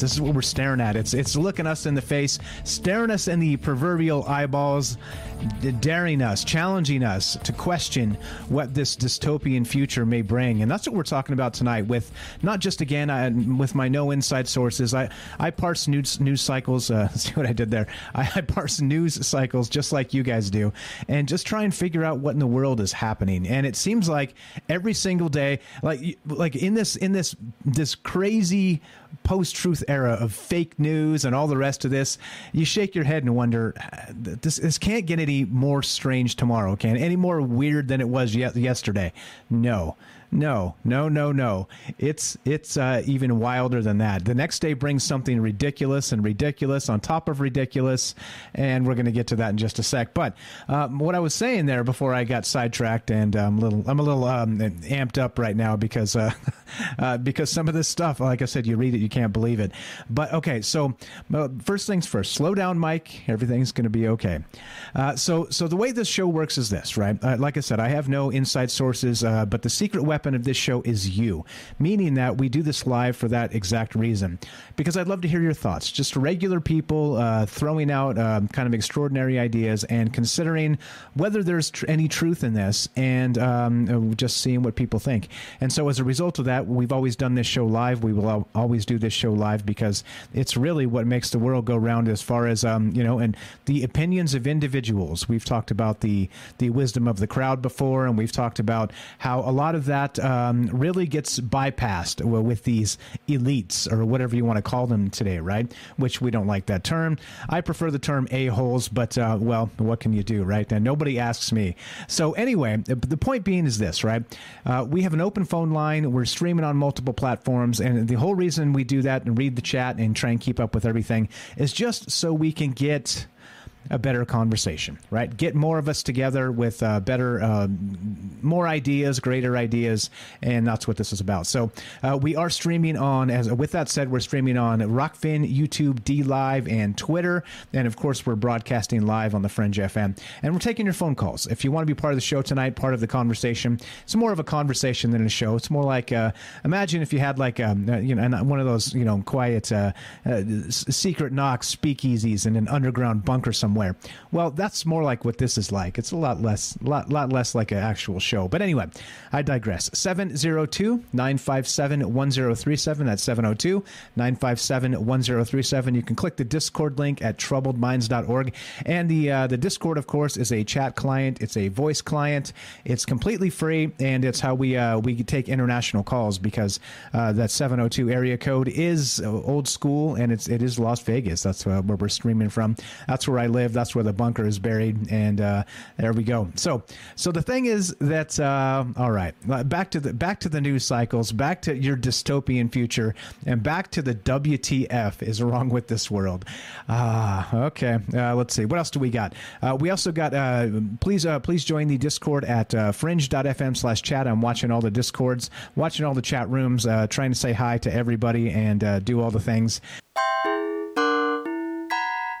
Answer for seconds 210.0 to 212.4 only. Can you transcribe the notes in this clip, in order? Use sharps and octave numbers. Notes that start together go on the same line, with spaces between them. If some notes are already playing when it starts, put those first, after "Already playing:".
E5 G5 C6 G6
E4 G#4
D4 A#4 F#5 C6 D6 F#6
E4
F#5 A#5 B5 G#6 B6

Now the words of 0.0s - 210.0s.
This is what we're staring at. It's, it's looking us in the face, staring us in the proverbial eyeballs, daring us, challenging us to question what this dystopian future may bring. And that's what we're talking about tonight with not just, again, uh, uh, with my no inside sources. I I parse news news cycles. Uh, see what I did there? I, I parse news cycles just like you guys do, and just try and figure out what in the world is happening. And it seems like every single day, like like in this in this this crazy post truth era of fake news and all the rest of this, you shake your head and wonder this this can't get any more strange tomorrow, can any more weird than it was ye- yesterday? No, no, no, no, no. It's it's uh, even wilder than that. The next day brings something ridiculous and ridiculous on top of ridiculous, and we're going to get to that in just a sec. But um, what I was saying there before I got sidetracked, and I'm a little I'm a little um, amped up right now because uh, uh, because some of this stuff, like I said, you read it, you can't believe it. But okay, so uh, first things first, slow down, Mike. Everything's going to be okay. Uh, so so the way this show works is this, right? Uh, like I said, I have no inside sources, but the secret weapon of this show is you, meaning that we do this live for that exact reason. Because I'd love to hear your thoughts, just regular people uh, throwing out um, kind of extraordinary ideas and considering whether there's tr- any truth in this, and um, just seeing what people think. And so as a result of that, we've always done this show live. We will al- always do this show live because it's really what makes the world go round as far as um, you know, and the opinions of individuals. We've talked about the the wisdom of the crowd before, and we've talked about how a lot of that um, really gets bypassed with these elites or whatever you want to call them today, right? Which we don't like that term. I prefer the term a holes, but uh, well, what can you do, right? And nobody asks me. So anyway, the point being is this, right? Uh, we have an open phone line. We're streaming on multiple platforms, and the whole reason we do that and read the chat and try and keep up with everything is just so we can get a better conversation, right? Get more of us together with uh, better, uh, more ideas, greater ideas, and that's what this is about. So uh, we are streaming on. As with that said, we're streaming on Rokfin, YouTube, D Live, and Twitter, and of course we're broadcasting live on the Fringe FM. And we're taking your phone calls if you want to be part of the show tonight, part of the conversation. It's more of a conversation than a show. It's more like uh, imagine if you had like um, uh, you know one of those you know quiet uh, secret knocks, speakeasies in an underground bunker somewhere somewhere. Well, that's more like what this is like. It's a lot less, lot, lot less like an actual show. But anyway, I digress. 702 957 1037. That's 702 957 1037. You can click the Discord link at troubledminds.org. And the, uh, the Discord, of course, is a chat client, it's a voice client. It's completely free, and it's how we, uh, we take international calls because uh, that 702 area code is old school and it's, it is Las Vegas. That's uh, where we're streaming from. That's where I live. That's where the bunker is buried, and uh, there we go. So, so the thing is that uh, all right, back to the back to the news cycles, back to your dystopian future, and back to the WTF is wrong with this world. Ah, okay. Uh, let's see. What else do we got? Uh, we also got. Uh, please, uh, please join the Discord at uh, fringe.fm/chat. I'm watching all the discords, watching all the chat rooms, uh, trying to say hi to everybody and uh, do all the things